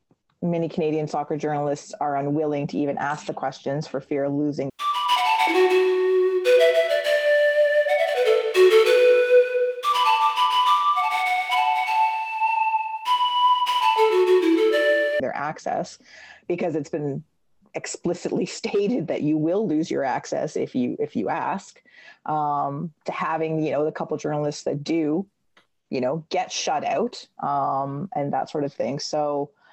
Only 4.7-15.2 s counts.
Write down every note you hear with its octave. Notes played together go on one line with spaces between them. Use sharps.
D6
B5
B5
F#5
A5
F#5
E4
F#4
F#4
B4
E5
E5
D5
D5
F#5
E5
D5
B4
A4
F#4
A4
B4
D6
B5
A5
D6
B5
B5
D6
F#5
A5
F#5
F#5
B5
A5
F#5
A5
B5
B5
A5
A4
F#4
F#4
E4
A4
D5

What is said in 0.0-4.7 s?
many Canadian soccer journalists are unwilling to even ask the questions for fear of losing